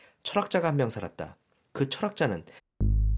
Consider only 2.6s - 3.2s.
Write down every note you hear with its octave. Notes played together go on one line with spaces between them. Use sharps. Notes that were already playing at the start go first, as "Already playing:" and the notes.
G#1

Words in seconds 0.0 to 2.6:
철학자가 한 명 살았다. 그 철학자는